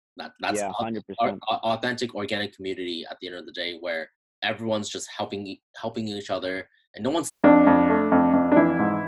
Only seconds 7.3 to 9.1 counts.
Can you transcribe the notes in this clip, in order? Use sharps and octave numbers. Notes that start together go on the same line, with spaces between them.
F2 D4
F2
A3
F2
F2
D4
E3 E4
G#2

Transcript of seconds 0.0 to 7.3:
that that's yeah, 100%. authentic organic community at the end of the day where everyone's just helping helping each other and no one's